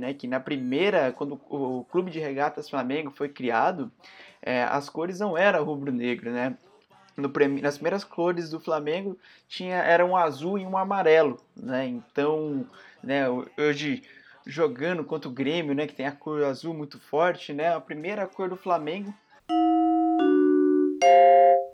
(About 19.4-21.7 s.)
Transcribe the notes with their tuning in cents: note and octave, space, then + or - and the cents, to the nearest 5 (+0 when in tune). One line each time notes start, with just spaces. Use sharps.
E4 -35 F5 +40
D4 +0 F#4 +0
G4 +25 C5 +35 F5 +0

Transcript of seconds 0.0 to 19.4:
né, que na primeira, quando o Clube de Regatas Flamengo foi criado, é, as cores não eram rubro-negro, né? No, nas primeiras cores do Flamengo tinha era um azul e um amarelo, né? Então, né, hoje jogando contra o Grêmio, né, que tem a cor azul muito forte, né? A primeira cor do Flamengo